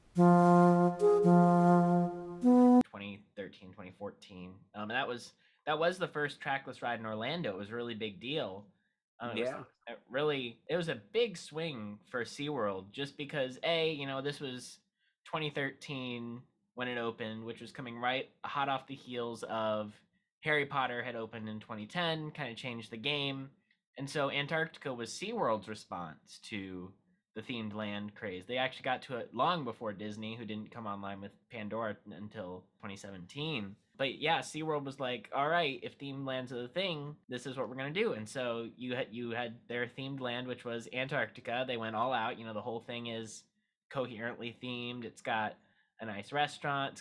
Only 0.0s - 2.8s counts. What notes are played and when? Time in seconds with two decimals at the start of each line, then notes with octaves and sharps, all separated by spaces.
0.16 F3
1.01 G#4
1.24 F3
2.43 B3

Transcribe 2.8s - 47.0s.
2013, 2014. Um, and that was that was the first trackless ride in Orlando. It was a really big deal. Um, yeah. Was, really, it was a big swing for SeaWorld just because a, you know, this was 2013 when it opened, which was coming right hot off the heels of Harry Potter had opened in 2010, kind of changed the game. And so Antarctica was SeaWorld's response to the themed land craze. They actually got to it long before Disney, who didn't come online with Pandora until 2017. But yeah, SeaWorld was like, all right, if themed lands are the thing, this is what we're going to do. And so you had you had their themed land, which was Antarctica. They went all out. You know, the whole thing is coherently themed. It's got a nice restaurant, it's